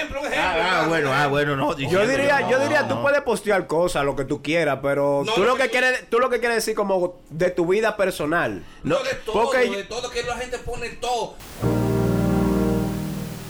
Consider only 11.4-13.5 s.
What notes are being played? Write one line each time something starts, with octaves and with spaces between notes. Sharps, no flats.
A#1 D#3 G3